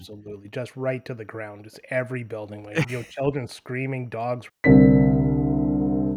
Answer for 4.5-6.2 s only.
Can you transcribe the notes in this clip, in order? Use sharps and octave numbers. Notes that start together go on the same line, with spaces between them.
C2 D3 C4 D4 A#4 B6